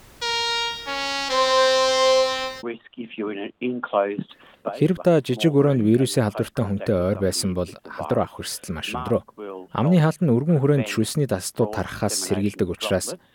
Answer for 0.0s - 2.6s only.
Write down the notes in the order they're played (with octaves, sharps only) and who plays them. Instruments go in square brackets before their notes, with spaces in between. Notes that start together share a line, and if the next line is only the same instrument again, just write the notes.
[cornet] A#4
C#4
[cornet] C4 [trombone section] C5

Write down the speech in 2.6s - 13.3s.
Хэрв та жижиг өрөөнд вирусын халдвартай хүнтэй ойр байсан бол халдвар авах эрсдэл маш өндөр. Амны хаалт нь өргөн хүрээнд шүлсний дастууд тархахаас сэргийлдэг учраас